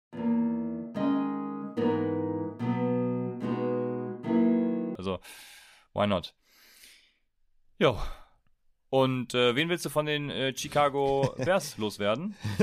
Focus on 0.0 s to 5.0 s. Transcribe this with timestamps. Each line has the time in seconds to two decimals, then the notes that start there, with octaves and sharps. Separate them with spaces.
0.13 E2 D#3 A#3
0.94 D#3 G#3 C#4 G#4 D#5
1.77 G#2 E3 B3 D#4 A#4
2.59 B2 F#3 B3
3.40 B2 G#3 B3 D#4 F#4
4.23 D#3 F#3 A#3 E4 B4